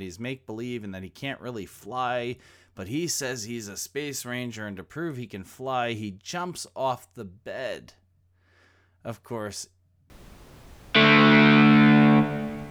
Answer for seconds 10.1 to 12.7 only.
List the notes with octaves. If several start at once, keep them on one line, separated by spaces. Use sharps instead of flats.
D3 A3